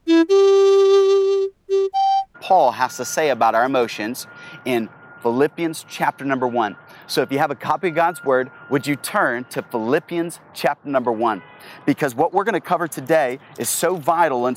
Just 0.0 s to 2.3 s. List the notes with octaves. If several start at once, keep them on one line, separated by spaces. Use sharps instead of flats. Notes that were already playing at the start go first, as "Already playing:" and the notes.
E4
G4
G4
G5